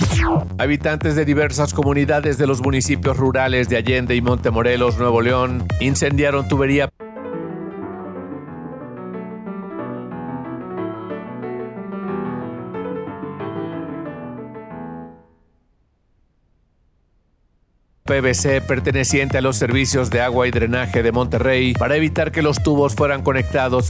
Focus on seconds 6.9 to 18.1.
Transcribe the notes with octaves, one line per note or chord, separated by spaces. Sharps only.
A3
F#2 C5
B4
E3 A4
G4
G3 F#4
E4
G3 G4
E4
G2 F#4
F#4
F#3
D4
F#2 C4
D3
E2
D3
C4
B2 D4
F#3
A3
A3
G3
G3
E4
B2 D4
D4
F#3
E2
C3
B2 E4
F#3
F#4
A2 E4
F#3
A3 D4
B2
A3 F#4
A3
G3
G3
F#4
E2 G4
B2
A2
F#3
F#2 A4
B4
D3 A4
G2
D3
A2 G4
E3 G4
F#2 E4
E4
D3
E4
E2 D4
B2
A3
A3
E2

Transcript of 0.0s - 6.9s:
Habitantes de diversas comunidades de los municipios rurales de Allende y Montemorelos, Nuevo León, incendiaron tubería